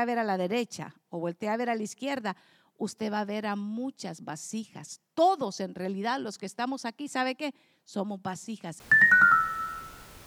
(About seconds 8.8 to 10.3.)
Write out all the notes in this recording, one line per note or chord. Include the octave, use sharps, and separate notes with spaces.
A6
A#6
F#6
F6
E6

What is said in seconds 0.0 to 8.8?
ver a la derecha o voltee a ver a la izquierda, usted va a ver a muchas vasijas. Todos en realidad los que estamos aquí, ¿sabe qué? Somos vasijas